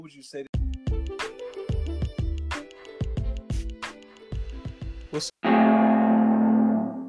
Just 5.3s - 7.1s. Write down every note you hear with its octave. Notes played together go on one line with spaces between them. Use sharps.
A2 F#3 C4 G#4 C#5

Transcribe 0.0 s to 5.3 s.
would you say? What's